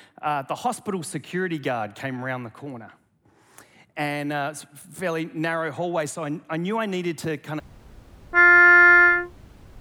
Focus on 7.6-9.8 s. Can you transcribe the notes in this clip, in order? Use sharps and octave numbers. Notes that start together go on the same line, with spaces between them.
F4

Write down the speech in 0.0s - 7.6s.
uh, the hospital security guard came around the corner. And uh, it's a fairly narrow hallway, so I, I knew I needed to kind